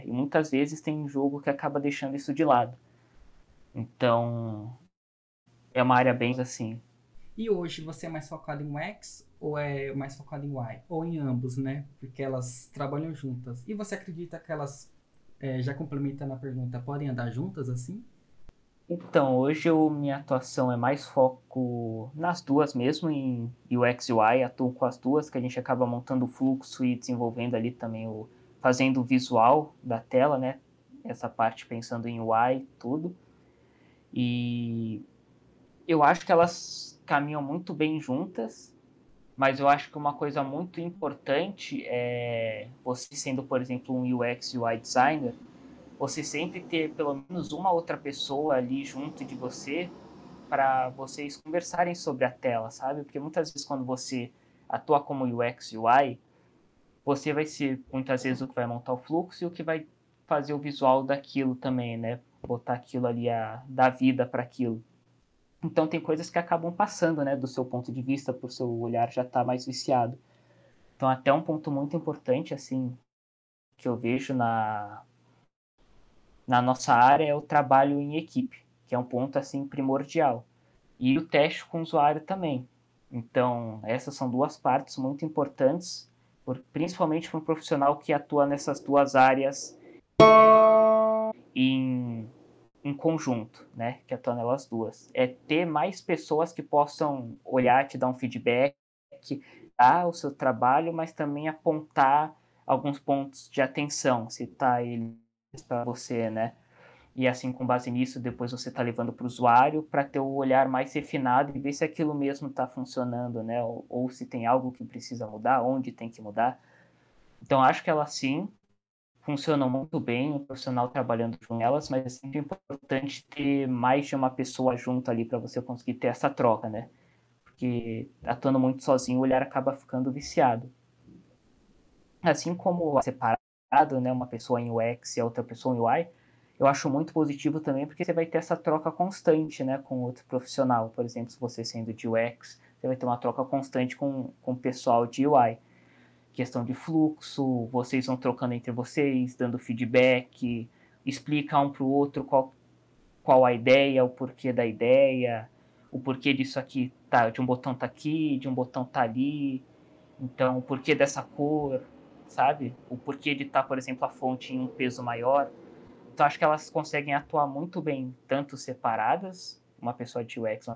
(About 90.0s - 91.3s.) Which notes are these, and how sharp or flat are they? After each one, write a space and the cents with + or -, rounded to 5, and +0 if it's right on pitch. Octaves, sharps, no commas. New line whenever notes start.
A3 +0 D#5 +35 C#6 +0